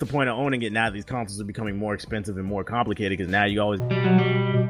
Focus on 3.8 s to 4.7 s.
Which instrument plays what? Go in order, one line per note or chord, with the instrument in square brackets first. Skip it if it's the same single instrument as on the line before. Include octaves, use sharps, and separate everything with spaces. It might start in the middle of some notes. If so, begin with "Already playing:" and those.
Already playing: [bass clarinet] B2
[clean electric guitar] G3
F#3
G3
[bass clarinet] B2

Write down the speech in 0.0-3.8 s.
the point of owning it now? These consoles are becoming more expensive and more complicated because now you always